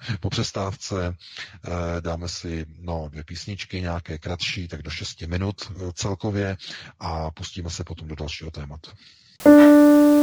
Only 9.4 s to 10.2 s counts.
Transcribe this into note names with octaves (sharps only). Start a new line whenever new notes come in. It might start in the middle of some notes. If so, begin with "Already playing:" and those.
D4